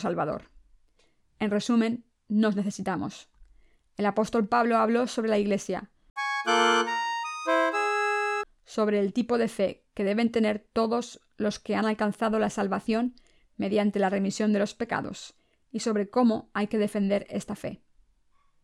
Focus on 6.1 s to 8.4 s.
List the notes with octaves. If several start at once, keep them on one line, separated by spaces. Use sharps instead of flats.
G#5 C#6
A#3 F4 A4 D6 F#6 G6
A#5
D#6
E4 C5
G#4 E6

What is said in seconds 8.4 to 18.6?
sobre el tipo de fe que deben tener todos los que han alcanzado la salvación mediante la remisión de los pecados, y sobre cómo hay que defender esta fe.